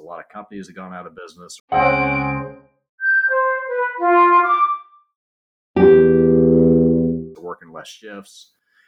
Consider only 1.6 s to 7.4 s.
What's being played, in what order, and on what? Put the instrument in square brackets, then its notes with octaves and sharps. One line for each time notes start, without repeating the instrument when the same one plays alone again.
[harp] C#2 [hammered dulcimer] G#3 C4 [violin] C#4 D7 [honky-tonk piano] F#5
[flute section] G6
C5
B4
F4
D6
[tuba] E2 [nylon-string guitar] G4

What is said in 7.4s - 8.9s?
or working less shifts